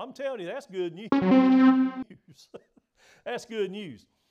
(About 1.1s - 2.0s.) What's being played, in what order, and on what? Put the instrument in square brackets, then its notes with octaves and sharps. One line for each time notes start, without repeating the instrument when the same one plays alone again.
[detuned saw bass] C#4
F#3
C4